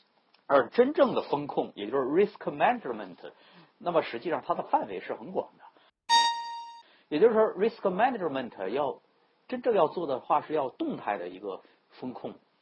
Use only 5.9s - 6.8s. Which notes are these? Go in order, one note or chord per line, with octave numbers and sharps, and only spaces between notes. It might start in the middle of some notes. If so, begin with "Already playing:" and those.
A#5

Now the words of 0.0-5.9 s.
而真正的风控，也就是 risk management，那么实际上它的范围是很广的，